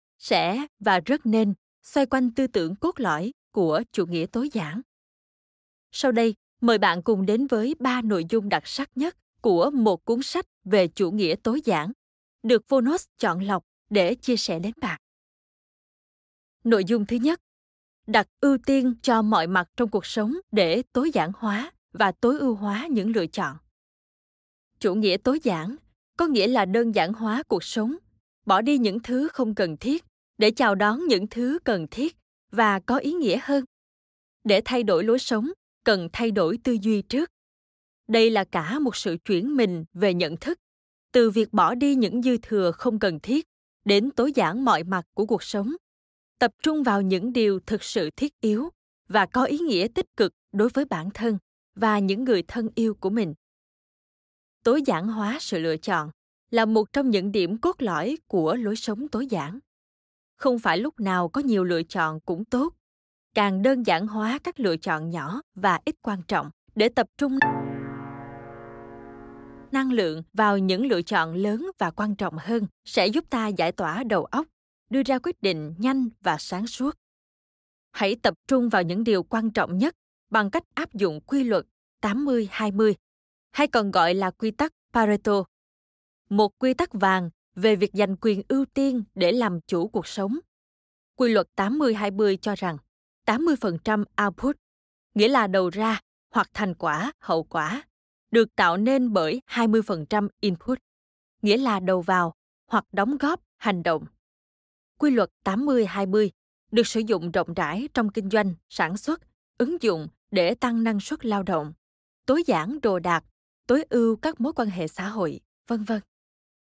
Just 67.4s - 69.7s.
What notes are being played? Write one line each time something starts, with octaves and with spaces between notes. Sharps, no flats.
A#2 C#3 A5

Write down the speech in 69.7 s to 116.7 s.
năng lượng vào những lựa chọn lớn và quan trọng hơn sẽ giúp ta giải tỏa đầu óc, đưa ra quyết định nhanh và sáng suốt. Hãy tập trung vào những điều quan trọng nhất bằng cách áp dụng quy luật 80-20, hay còn gọi là quy tắc Pareto. Một quy tắc vàng về việc dành quyền ưu tiên để làm chủ cuộc sống Quy luật 80-20 cho rằng 80% output, nghĩa là đầu ra hoặc thành quả, hậu quả, được tạo nên bởi 20% input, nghĩa là đầu vào hoặc đóng góp, hành động. Quy luật 80-20 được sử dụng rộng rãi trong kinh doanh, sản xuất, ứng dụng để tăng năng suất lao động, tối giản đồ đạc, tối ưu các mối quan hệ xã hội, vân vân.